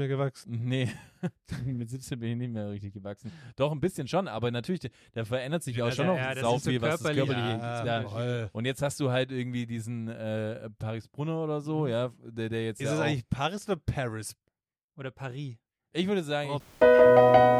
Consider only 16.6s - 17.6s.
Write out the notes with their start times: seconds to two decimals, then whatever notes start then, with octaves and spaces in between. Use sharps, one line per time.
16.81 B3 B4 D#5
16.99 B4 D#5
17.05 B2
17.16 D#5 F#5
17.28 B3
17.34 D#5 F#5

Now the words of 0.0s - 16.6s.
mehr gewachsen? Nee, mit 17 bin ich nicht mehr richtig gewachsen. Doch, ein bisschen schon, aber natürlich, da verändert sich ja auch Ja, schon ja, noch ja, das sau ist so viel, was das körperlich. körperliche Ja, voll. Und jetzt hast du halt irgendwie diesen äh, Paris Brunner oder so, ja, der, der jetzt Ist ja es auch, eigentlich Paris oder Paris? Oder Paris. ich würde sagen, Oh,